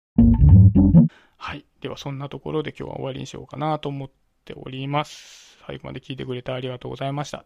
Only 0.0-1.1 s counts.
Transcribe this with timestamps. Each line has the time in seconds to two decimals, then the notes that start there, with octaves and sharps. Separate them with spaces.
0.18 D#1 G#1 A#3
0.38 G#1 D2 D3
0.50 F2 G#2 F#3
0.75 F1 G3 C#4 D4
0.93 D3 E3 F3 A#3